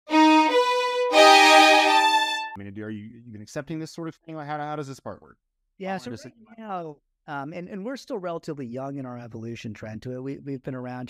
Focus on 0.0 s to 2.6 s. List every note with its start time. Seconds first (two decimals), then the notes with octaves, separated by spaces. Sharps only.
0.12 D#4
0.52 B4
1.13 D#4 G4 D#5 G5 G#5
1.90 A5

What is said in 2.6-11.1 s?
mean, are you even accepting this sort of thing? Like how how does this part work? Yeah, so right now, um, and and we're still relatively young in our evolution Trent to it. We we've been around